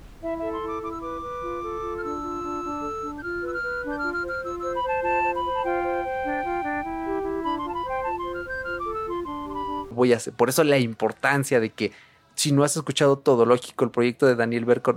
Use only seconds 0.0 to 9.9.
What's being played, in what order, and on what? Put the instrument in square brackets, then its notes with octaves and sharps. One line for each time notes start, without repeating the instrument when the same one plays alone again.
[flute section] E4 E5
A4 E5
C6
E4
D6
E4 D6
E6
B4 D6
B4
F4
A4
F4
F6
D4 E6
F4
D4
D4
A4
D4
G6
F4 F6
B4 E6
F6
B4
D4
G6
F4 F6
F6
C5
F6
F4 E6
C5 E6
B5
C5 A5
F4 A5
C5
B5
C5
A5
F4 G5
C5
C5
D4
F4
D4
E4
G4
E4
D4 B5
C6
F4 A5
B5
C5 G5
F4 A5
C6
C5
F6
C5
G6
F4 F6
A4 D6
E6
F4 C6
D4 C6
G4
C6
B5
D4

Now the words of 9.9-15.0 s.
voy a hacer, por eso la importancia de que si no has escuchado todo lógico el proyecto de Daniel Bercor